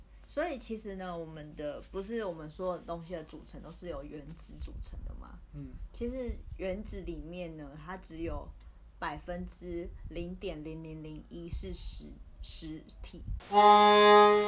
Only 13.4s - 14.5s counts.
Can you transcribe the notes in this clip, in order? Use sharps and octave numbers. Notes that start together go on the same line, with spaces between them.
G#3 G#4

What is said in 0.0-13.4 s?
所以其实呢，我们的不是我们所有东西的组成都是由原子组成的嘛？嗯，其实原子里面呢，它只有百分之零点零零零一是实实体，